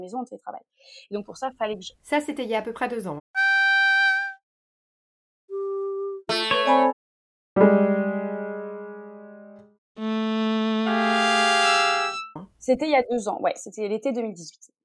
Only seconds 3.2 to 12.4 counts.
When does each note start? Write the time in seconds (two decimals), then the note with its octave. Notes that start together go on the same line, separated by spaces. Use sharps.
3.36 G5
5.50 G4
6.29 A3 F4
6.51 B4 C#5
6.66 C4 D5 G#5 B5
7.56 G3 G#3
9.99 A3
10.86 G4 G#4 F5
11.64 E6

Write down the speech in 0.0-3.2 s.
maison en télétravail. Et donc pour ça, fallait que je... Ça, c'était il y a à peu près deux ans.